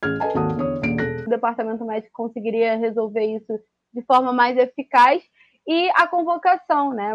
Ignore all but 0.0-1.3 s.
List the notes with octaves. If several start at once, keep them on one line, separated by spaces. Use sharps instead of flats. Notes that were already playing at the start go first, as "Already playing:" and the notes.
A1 G#4 F6 G#6
A4 B4 D#5 G#5 A5
G#1 D#2 F#4 A4 A5 D#6
E2 D3 C#5 D#6
D#1 A#1 D7
E1 G#4 A4 F#6 A#6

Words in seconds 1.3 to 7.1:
o departamento médico conseguiria resolver isso de forma mais eficaz. E a convocação, né?